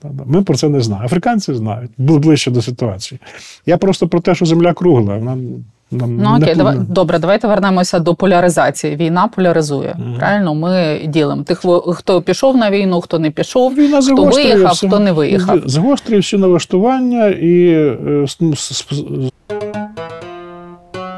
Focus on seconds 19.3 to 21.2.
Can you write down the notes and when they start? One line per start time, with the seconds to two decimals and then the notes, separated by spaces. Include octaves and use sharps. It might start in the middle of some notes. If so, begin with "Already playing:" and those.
19.50 G#3
19.61 G#3
19.74 G#3
19.97 E3
20.10 E3
20.22 F3
20.94 F#3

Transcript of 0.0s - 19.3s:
Ми про це не знаємо. Африканці знають, були ближче до ситуації. Я просто про те, що земля кругла. Вона Ну окей, давай добре, давайте вернемося до поляризації. Війна поляризує. Правильно, ми ділимо тих, хто пішов на війну, хто не пішов, Війна хто виїхав, всі, хто не виїхав. Загострює всі налаштування, і, е, ну,